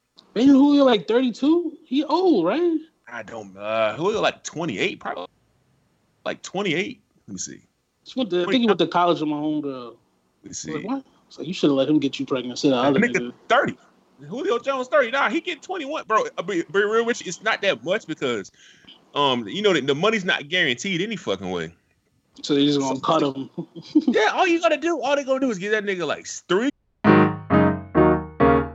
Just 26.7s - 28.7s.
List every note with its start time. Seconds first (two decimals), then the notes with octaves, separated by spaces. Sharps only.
27.04 G#2 D#3 F#3
27.50 F#2 C#3 G#3 D#4
27.95 D#2 D#3 F#3 D#4 F#4
28.40 D#2 C#3 A#3 C#4